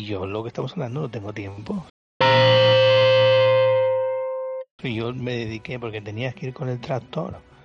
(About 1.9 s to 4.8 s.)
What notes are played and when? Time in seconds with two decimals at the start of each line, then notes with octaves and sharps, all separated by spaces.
2.21 C5 A#5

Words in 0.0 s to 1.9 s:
yo lo que estamos hablando no tengo tiempo.